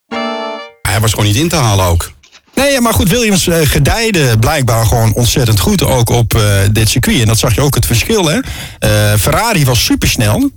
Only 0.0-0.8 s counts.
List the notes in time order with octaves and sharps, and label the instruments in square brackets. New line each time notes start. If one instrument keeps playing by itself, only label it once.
[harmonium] A3 D4 [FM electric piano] A#3 E6 [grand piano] A#4 G5 C7 [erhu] D5